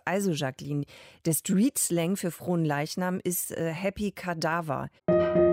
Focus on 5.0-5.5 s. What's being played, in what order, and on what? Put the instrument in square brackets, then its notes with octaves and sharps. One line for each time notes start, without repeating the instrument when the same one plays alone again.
[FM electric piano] F3 [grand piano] D#5
[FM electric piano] F3 [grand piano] D#5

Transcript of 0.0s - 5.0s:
Also Jacqueline, der Street-Slang für Fronleichnam ist äh, Happy Cadaver.